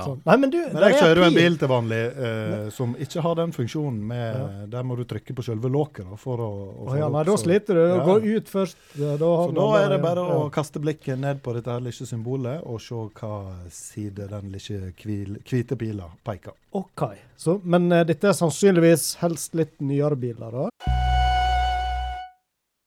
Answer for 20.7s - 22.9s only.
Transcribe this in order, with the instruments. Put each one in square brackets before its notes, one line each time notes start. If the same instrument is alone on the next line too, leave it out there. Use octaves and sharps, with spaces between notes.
[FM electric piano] B1 [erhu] F#5